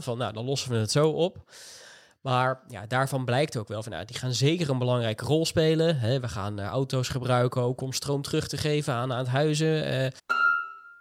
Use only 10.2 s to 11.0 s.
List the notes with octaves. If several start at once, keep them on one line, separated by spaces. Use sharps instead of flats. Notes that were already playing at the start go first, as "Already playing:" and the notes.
E6 F6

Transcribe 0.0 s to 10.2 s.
Van, nou, dan lossen we het zo op. Maar ja, daarvan blijkt ook wel van, nou, die gaan zeker een belangrijke rol spelen. Hè? We gaan auto's gebruiken ook om stroom terug te geven aan, aan het huizen.